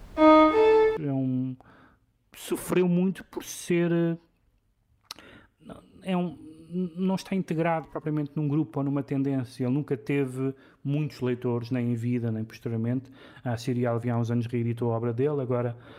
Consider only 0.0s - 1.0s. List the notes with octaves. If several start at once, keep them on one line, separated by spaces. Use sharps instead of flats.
D#4
A4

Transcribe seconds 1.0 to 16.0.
É um, sofreu muito por ser é um, não está integrado propriamente num grupo ou numa tendência. Ele nunca teve muitos leitores, nem em vida, nem posteriormente. A Serial havia há uns anos reeditou a obra dele, agora